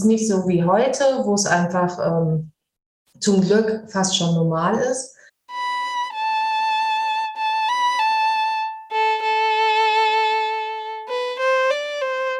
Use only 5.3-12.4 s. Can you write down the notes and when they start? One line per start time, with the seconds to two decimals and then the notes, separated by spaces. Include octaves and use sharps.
5.52 B5
6.14 A5
7.37 A5
7.68 B5
7.99 A5
8.92 A4
9.23 A4
11.08 B4
11.40 C5
11.70 D5
12.01 C5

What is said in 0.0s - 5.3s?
nicht so wie heute, wo es einfach ähm, zum Glück fast schon normal ist.